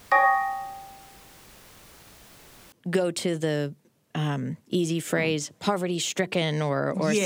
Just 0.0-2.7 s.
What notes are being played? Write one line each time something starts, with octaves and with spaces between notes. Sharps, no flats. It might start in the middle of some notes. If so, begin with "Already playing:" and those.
C#5 G5 G#5 C#6 D#6 A#6